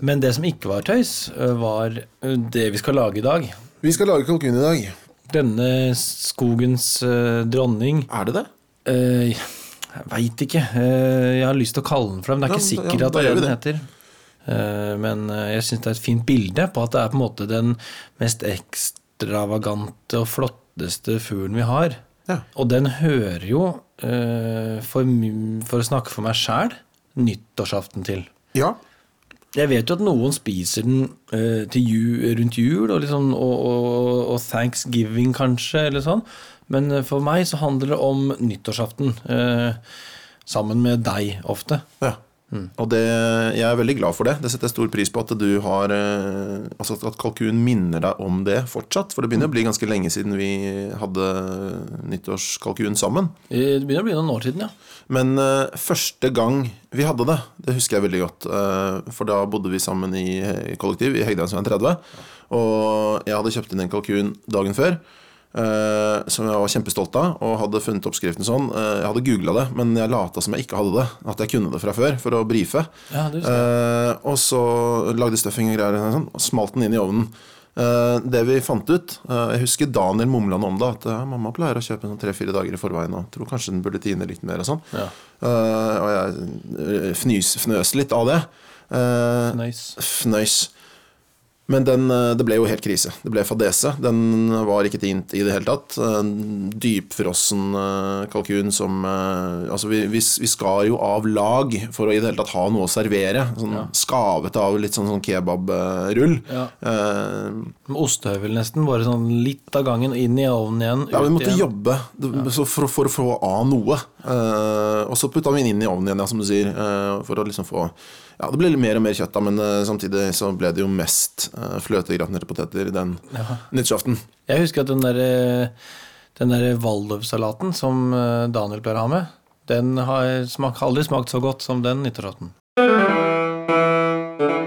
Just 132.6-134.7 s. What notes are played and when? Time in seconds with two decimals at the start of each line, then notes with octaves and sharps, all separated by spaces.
132.77 B3
132.87 A3
132.98 G3
133.08 E3
133.68 E3
134.39 D3
134.49 E3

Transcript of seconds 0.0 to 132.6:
Men det som ikke var tøys, eh, var eh, det vi skal lage i dag. Vi skal lage kalkun i dag. Denne skogens eh, dronning Er det det? eh, Jeg veit ikke. Eh, jeg har lyst til å kalle den for det, men det er Ja, ikke ja, sikkert at da det er gjør det den heter. Eh, men eh, jeg syns det er et fint bilde på at det er på en måte den mest ekstravagante og flotteste fuglen vi har. Ja. Og den hører jo, eh, for, for å snakke for meg sjæl, nyttårsaften til. Ja. Jeg vet jo at noen spiser den uh, til ju, rundt jul og, liksom, og, og, og thanksgiving, kanskje, eller sånn. Men eh, for meg så handler det om nyttårsaften. Uh, sammen med deg, ofte. Ja. Og det, jeg er veldig glad for det. Det setter jeg stor pris på at du har eh, Altså at kalkun minner deg om det fortsatt. For det begynner å bli ganske lenge siden vi hadde nyttårskalkun sammen. Det begynner å bli noen år siden, ja. Men uh, første gang vi hadde det, det husker jeg veldig godt. Uh, for da bodde vi sammen i, i kollektiv i Hegdehaugsveien 30. Og jeg hadde kjøpt inn en kalkun dagen før. Eh, som jeg var kjempestolt av, og hadde funnet oppskriften sånn. Eh, jeg hadde googla det, men jeg lata som jeg ikke hadde det. At jeg kunne det fra før, for å brife. Ja. Eh, og så lagde stuffing og greier, sånn, og smalt den inn i ovnen. Det vi fant ut Jeg husker Daniel mumla om det. At mamma pleier å kjøpe sånn tre-fire dager i forveien. Og tror kanskje den burde tine litt mer og sånn. Ja. Og jeg fnys, fnøs litt av det. Nice. Fnøys. Men den, eh, det ble jo helt krise. Det ble fadese. Den var ikke tint i det hele tatt. En Dypfrossen eh, kalkun som eh, Altså, vi, vi, vi skar jo av lag for å i det hele tatt ha noe å servere. Sånn Skavet av litt sånn, sånn kebabrull. Ja. Eh, ostehøvel, nesten. Bare sånn litt av gangen, inn i ovnen igjen. ja, vi måtte igjen. jobbe det- så for, for å få av noe. Eh, og så putta vi den inn i ovnen igjen, ja, som du sier. eh, for å liksom få Ja, det ble mer og mer kjøtt, da, men uh, samtidig så ble det jo mest uh, fløtegratinerte poteter den nyttårsaften. Jeg husker at den der, eh, den der Waldorf-salaten som eh, Daniel pleier å ha med, den har smak, aldri smakt så godt som den nyttårsaften.